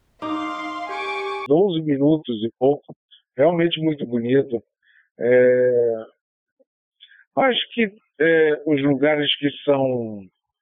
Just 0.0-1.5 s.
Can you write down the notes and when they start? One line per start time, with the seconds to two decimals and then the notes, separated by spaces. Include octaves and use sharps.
0.22 D#4 F5 C6 D6
0.89 G4 G#5 C#6 D6